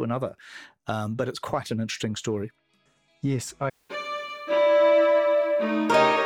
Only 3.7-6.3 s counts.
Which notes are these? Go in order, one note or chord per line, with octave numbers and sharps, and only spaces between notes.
D5
E4 D5
A3 D#4
D#4 G4 A#4 C#5 D#5